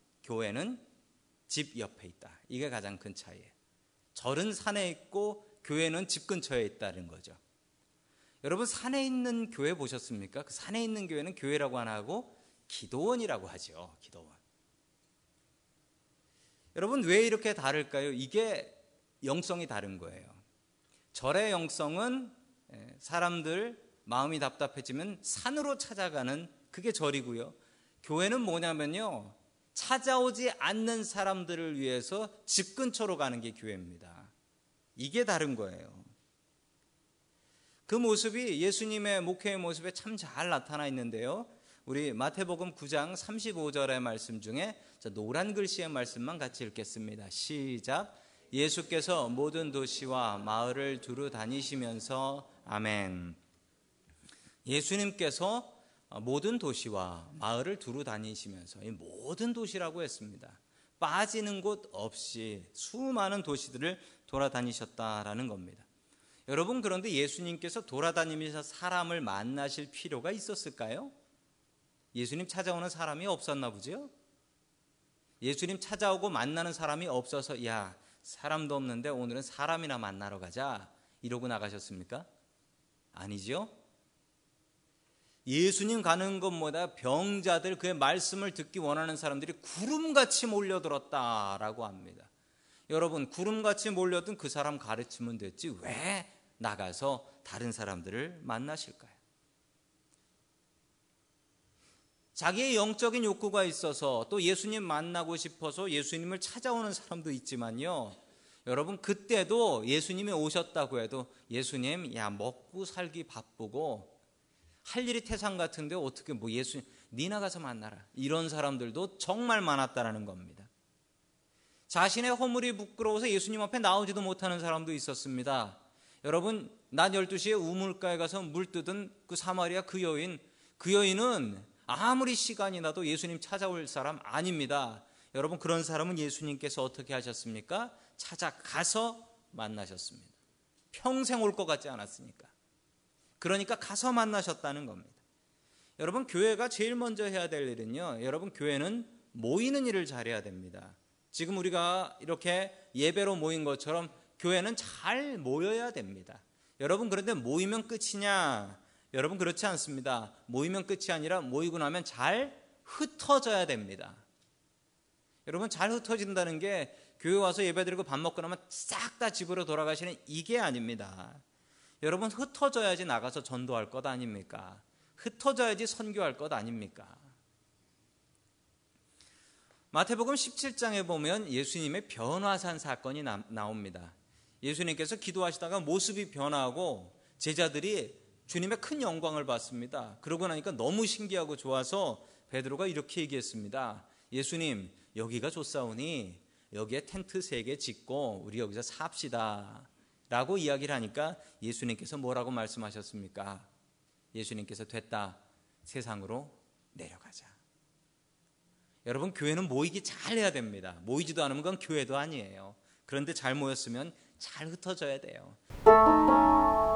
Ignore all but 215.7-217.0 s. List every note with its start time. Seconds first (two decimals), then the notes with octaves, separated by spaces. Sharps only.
215.86 A3 A4
216.06 D#4
216.28 C#4